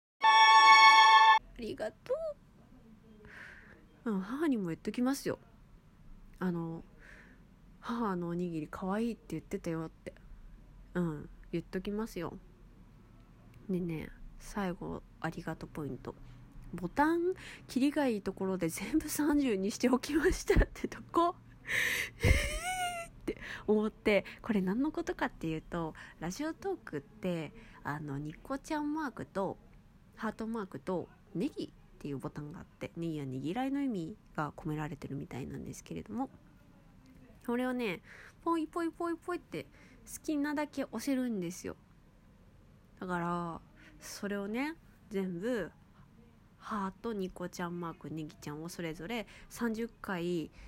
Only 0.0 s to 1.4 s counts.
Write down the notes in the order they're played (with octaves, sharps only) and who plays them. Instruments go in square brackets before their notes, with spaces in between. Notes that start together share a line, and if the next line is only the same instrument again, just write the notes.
[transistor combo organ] A5 [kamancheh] C#6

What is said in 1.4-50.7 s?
ありがとう。うん、母にも言っときますよ。あの、母のおにぎりかわいいって言ってたよって。うん、言っときますよ。でね、最後、ありがとうポイント。ボタン、切りがいいところで全部30にしておきましたってとこ。って思って、これ何のことかっていうと、ラジオトークって、あの、ニコちゃんマークと、ハートマークと、ネギっていうボタンがあって、ネギはねぎらいの意味が込められてるみたいなんですけれども、それをね、ポイポイポイポイって好きなだけ押せるんですよ。だから、それをね、全部、ハート、ニコちゃんマーク、ネギちゃんをそれぞれ30回